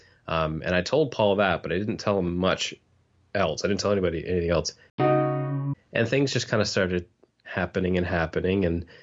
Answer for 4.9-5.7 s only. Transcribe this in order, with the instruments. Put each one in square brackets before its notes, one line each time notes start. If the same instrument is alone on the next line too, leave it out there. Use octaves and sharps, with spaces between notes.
[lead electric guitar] C#3 [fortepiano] D#4 F#4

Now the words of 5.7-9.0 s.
And things just kind of started happening and happening. And